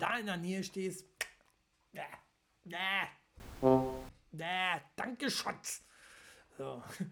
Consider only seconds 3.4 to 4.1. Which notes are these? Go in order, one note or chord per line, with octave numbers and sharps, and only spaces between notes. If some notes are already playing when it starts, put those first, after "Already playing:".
C3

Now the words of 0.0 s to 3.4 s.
da in der Nähe stehst. Ah, ah,